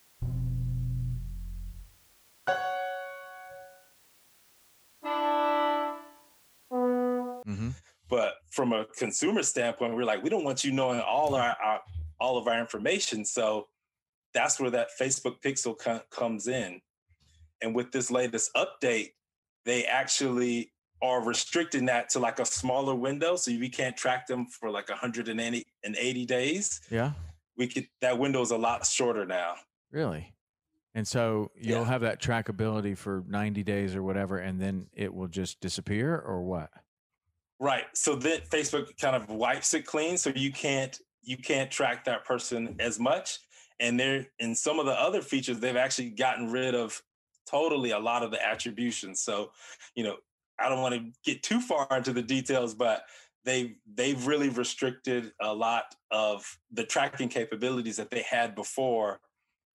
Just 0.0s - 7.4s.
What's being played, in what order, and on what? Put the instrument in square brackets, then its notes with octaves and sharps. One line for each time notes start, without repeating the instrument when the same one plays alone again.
[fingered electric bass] F1 [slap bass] B2 C4
[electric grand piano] C#5 F#5 F#6
[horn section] D4 E4
[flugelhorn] B3